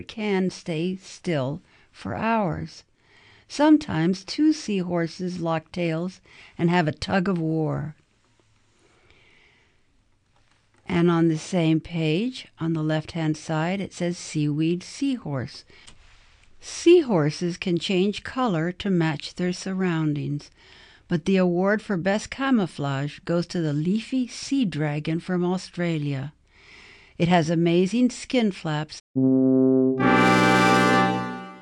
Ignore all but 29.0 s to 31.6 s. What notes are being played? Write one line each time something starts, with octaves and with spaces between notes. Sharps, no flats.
C3
B1 C4 D4 G4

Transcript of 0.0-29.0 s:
it can stay still for hours. Sometimes two seahorses lock tails and have a tug of war. And on the same page, on the left hand side, it says seaweed seahorse. Seahorses can change color to match their surroundings, but the award for best camouflage goes to the leafy sea dragon from Australia. It has amazing skin flaps